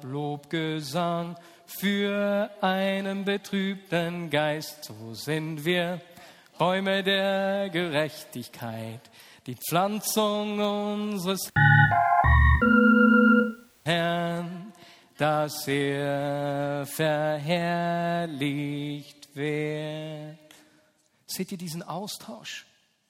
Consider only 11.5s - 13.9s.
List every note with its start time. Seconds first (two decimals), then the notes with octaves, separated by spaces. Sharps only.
11.56 A2 D3 G#5 F#6 A6 A#6
11.91 F5 G5 G#5 C6
12.24 D2 A#2 B5 C#6 A#6
12.62 A3 B3 B4 F6